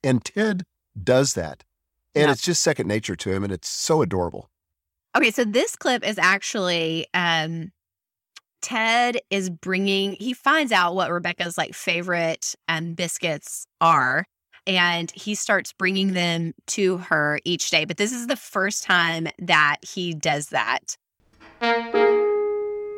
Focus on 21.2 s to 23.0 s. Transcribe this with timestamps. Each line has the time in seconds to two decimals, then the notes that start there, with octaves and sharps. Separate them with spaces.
21.62 A#3
21.94 A#3 G#4